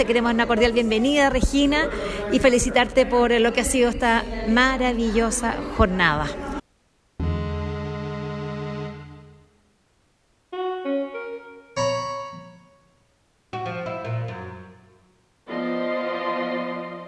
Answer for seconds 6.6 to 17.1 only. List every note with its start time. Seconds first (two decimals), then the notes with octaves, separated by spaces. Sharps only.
7.20 E2 D3 G#3
10.53 F#4
10.85 C#4
11.14 A#4
11.77 C#5 A#5 B5
13.53 F#4
13.66 F3
13.86 E4
14.05 A#2
14.28 F#2
15.48 F3 B3 F4 D5 D#5 C6